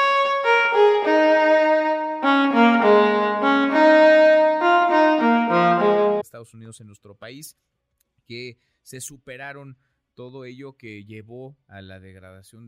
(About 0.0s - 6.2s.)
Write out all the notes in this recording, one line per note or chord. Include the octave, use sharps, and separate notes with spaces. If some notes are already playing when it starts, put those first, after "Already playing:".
Already playing: C#5
A#4
G#4
D#4
C#4
A#3
G#3
C#4
D#4
F4
D#4
A#3
F3
G#3